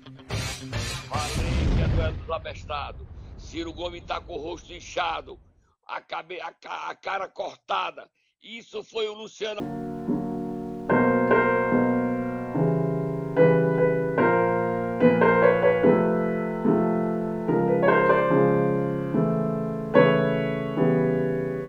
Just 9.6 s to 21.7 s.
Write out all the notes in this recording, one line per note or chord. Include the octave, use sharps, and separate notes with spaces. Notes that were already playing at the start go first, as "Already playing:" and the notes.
Already playing: D3 F#3 A#3
D3 F#3 A#3
B2 F#3 A#3 A#4 C5
A#4 C5
B2 F#3 A#3
C#3 E3 G3
C#3 E3 G3 B4
B4
A#2 F3 A#3 A#4 C5
A#2 F3 A#3 B4
A#4 C5
B4 C#5
B4 C#5
C3 F3 A3 B4
C3 F3 A3
C#3 F3 G#3 A#4
B4
C#5
A#4 C5
C5 D5
C#3 F3 G#3
C#3 E3 A3
C#3 E3 A3 B4 C#5
C#3 E3 G3 B3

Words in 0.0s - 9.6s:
Falei que é duelo dos abestados. Ciro Gomes está com o rosto inchado, a, cabe, a, a, cara cortada. Isso foi o Luciano